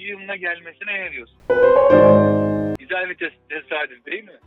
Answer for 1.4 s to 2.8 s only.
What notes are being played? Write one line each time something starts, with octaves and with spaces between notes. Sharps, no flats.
B4
C5
C#5
G#2 D#3 G#3 C5 D5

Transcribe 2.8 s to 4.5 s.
Güzel bir tes- tesadüf değil mi?